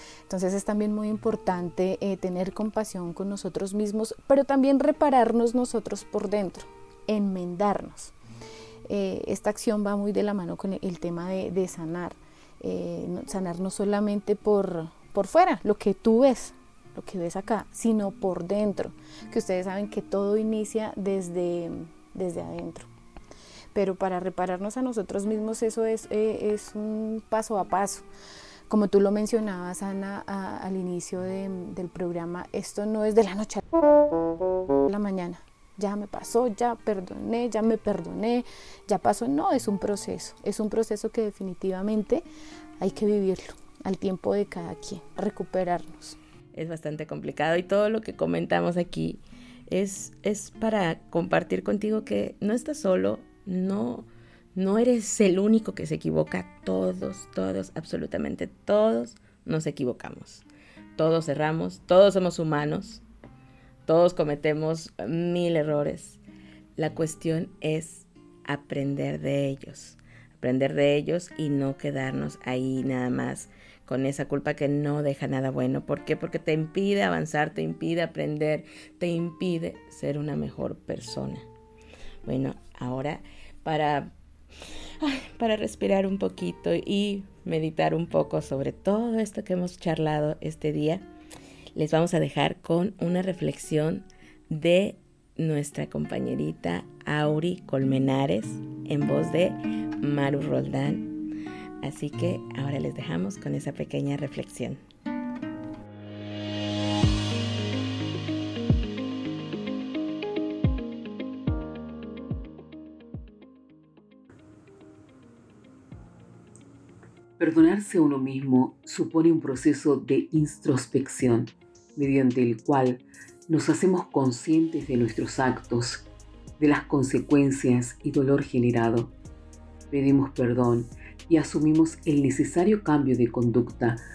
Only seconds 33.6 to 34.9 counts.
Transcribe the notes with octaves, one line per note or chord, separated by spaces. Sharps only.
E4
D4
E3
F#3
C#3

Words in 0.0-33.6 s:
Entonces es también muy importante eh, tener compasión con nosotros mismos, pero también repararnos nosotros por dentro, enmendarnos. Eh, esta acción va muy de la mano con el tema de, sanar, eh, sanar no solamente por, por fuera, lo que tú ves, lo que ves acá, sino por dentro, que ustedes saben que todo inicia desde, desde adentro. Pero para repararnos a nosotros mismos eso es, eh, es un paso a paso. Como tú lo mencionabas, Ana, al inicio del programa, esto no es de la noche